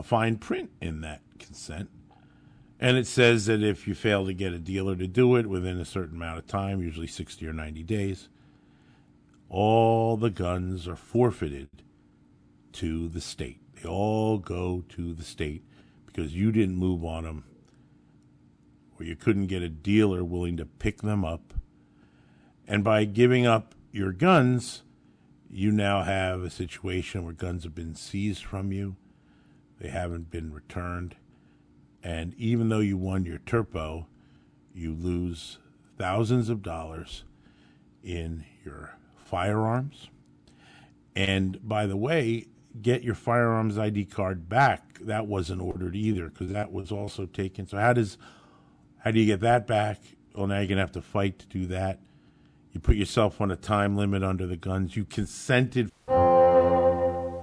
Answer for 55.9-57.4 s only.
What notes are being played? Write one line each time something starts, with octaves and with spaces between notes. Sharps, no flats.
F2 C4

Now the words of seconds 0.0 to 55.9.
fine print in that consent. And it says that if you fail to get a dealer to do it within a certain amount of time, usually 60 or 90 days, all the guns are forfeited to the state. They all go to the state because you didn't move on them or you couldn't get a dealer willing to pick them up. And by giving up your guns, you now have a situation where guns have been seized from you, they haven't been returned, and even though you won your TERPO, you lose thousands of dollars in your firearms. And by the way, get your firearms ID card back. That wasn't ordered either because that was also taken. So how does how do you get that back? Well, now you're gonna have to fight to do that. You put yourself on a time limit under the guns. You consented